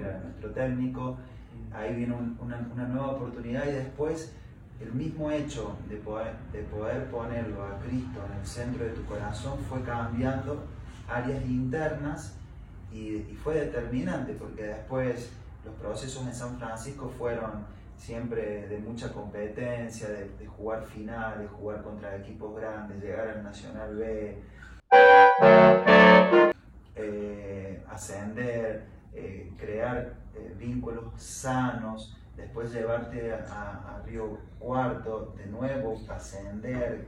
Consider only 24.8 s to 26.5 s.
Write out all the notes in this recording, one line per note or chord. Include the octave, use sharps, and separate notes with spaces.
B4 C#5 G5
F#2 D#3 F#3 A3
D2 F#3 A3 D5
D#3 G#3 F4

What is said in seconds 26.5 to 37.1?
eh, ascender, eh, crear eh, vínculos sanos, después llevarte a, Río Cuarto, de nuevo ascender,